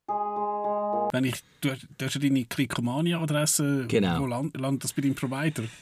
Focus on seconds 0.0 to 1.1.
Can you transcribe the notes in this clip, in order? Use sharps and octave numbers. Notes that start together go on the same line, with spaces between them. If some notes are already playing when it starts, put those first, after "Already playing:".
G#3 G#4
G#3
G#3
A#2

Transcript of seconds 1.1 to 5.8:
wenn ich, du, du hast ja deine Klickomania-Adresse, genau. wo landet land das bei deinem Provider?